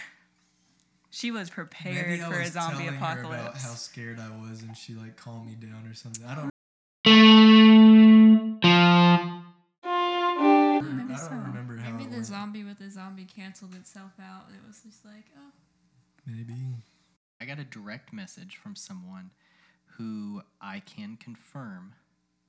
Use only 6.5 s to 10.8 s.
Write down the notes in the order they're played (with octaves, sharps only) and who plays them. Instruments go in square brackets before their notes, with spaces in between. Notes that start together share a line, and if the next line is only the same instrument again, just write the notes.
[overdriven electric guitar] A3
F3
[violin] F4
D4 G4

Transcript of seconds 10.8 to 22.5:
Oh, Re- I don't so. remember how Maybe it the went. zombie with the zombie canceled itself out, and it was just like, oh, Maybe. I got a direct message from someone who I can confirm